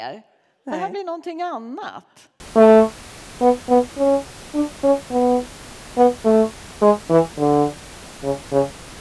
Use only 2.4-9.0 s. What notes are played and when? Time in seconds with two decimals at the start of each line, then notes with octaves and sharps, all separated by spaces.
2.56 A3
3.41 B3
3.69 B3
3.98 C#4
4.54 D4
4.83 C#4
5.11 B3
5.97 B3
6.25 A3
6.81 G#3
7.10 E3
7.39 D3
8.23 C#3
8.52 C#3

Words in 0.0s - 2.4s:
mer. Det här blir någonting annat.